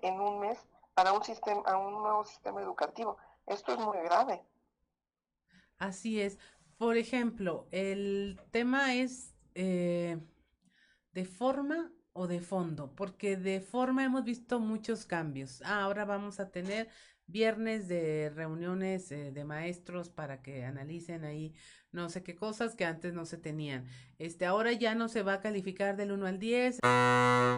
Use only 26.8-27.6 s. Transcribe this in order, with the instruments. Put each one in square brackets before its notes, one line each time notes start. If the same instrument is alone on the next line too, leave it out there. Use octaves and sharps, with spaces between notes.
[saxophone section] B2